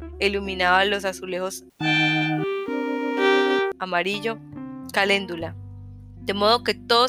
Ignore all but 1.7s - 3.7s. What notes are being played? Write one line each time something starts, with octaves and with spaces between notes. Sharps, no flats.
D#3 D#4 F#5 G5 A5
G4
C4 D4 A#4
G4